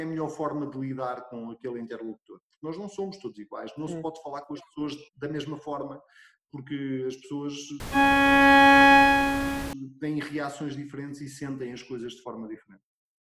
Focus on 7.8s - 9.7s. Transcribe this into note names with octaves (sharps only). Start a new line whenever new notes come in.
C#4 G#5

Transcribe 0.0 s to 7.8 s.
a melhor forma de lidar com aquele interlocutor. Nós não somos todos iguais, não se pode falar com as pessoas da mesma forma, porque as pessoas